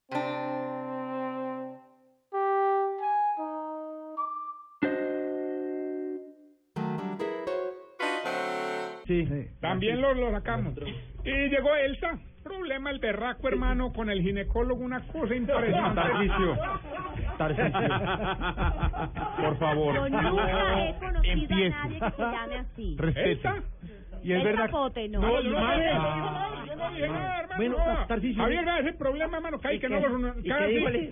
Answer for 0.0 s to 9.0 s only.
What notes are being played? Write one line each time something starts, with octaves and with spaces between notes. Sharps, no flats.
C3 C4 D4
G4
G#5
D#4
D6
D4 F#4 C5 D#5
D#3 F#3 A3
F#3 G3 D4
E4 G#4 A#4 B4 E5
F#4 C5 C#5
D4 D#4 F4 F#4 B4 D#5
D3 F#3 A3 C4 A4 C5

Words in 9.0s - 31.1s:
Sí. También lo, lo sacamos. Y llegó Elsa, problema el berraco, hermano, con el ginecólogo, una cosa impresionante. Tarcisio. Tarcisio. Por favor. Yo nunca he conocido Empiece. a nadie que se llame así. Respete. ¿Elsa? Y es El verdad. capote, no. No, yo no, madre. yo no, yo no dije nada, hermano. Bueno, no. Tarcisio. Había ese problema, hermano, que hay que no. ¿Y qué dijo el,